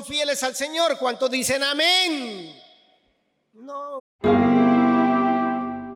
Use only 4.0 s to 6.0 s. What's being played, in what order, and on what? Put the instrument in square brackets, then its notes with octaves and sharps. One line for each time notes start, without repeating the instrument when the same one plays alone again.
[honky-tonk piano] G1 [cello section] C4 E4 [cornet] G4 [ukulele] G#4 A#4 F5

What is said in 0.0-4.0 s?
fieles al Señor. ¿Cuántos dicen amén? No,